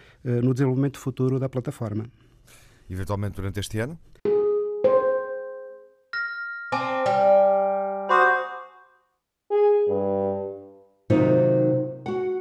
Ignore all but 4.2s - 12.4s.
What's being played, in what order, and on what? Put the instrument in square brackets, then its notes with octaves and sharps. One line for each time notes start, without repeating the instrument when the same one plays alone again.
[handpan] G#4
C5
[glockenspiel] F6 A#6
[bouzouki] C4 [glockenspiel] G#5 A5 D6
[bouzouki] G3
[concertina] F#4 C5 [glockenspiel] B5 D6 D#6
[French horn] G#4
G2
[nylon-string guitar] C3 D#3 F#3 A#3 D#4 F4
F#4 F#5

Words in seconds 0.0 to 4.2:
uh, no desenvolvimento futuro da plataforma. Eventualmente durante este ano?